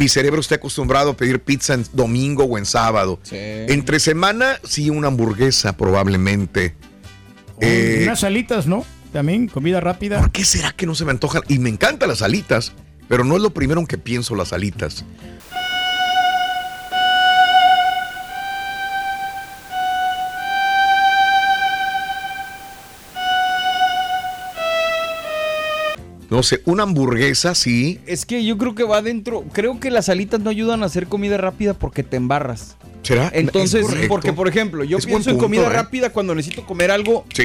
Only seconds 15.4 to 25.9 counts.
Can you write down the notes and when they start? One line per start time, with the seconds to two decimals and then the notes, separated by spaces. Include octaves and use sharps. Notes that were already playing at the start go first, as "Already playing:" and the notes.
15.54 F#5
16.93 F#5
18.32 G5
19.71 F#5
20.41 G5
23.18 F#5
24.56 E5
25.26 D#5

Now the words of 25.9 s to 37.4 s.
No sé, una hamburguesa, sí. Es que yo creo que va adentro. Creo que las alitas no ayudan a hacer comida rápida porque te embarras. ¿Será? Entonces, porque por ejemplo, yo Es pienso en comida ¿eh? rápida cuando necesito comer algo